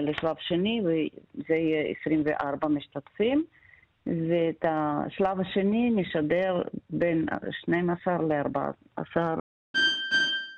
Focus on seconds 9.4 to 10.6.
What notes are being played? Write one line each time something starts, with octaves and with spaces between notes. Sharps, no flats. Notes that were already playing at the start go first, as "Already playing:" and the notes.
G6
G6